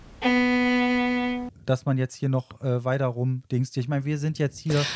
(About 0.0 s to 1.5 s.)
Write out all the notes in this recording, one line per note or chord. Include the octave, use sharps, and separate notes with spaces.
B3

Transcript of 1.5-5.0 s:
dass man jetzt hier noch äh, weiter rumdingst. Ich meine, wir sind jetzt hier.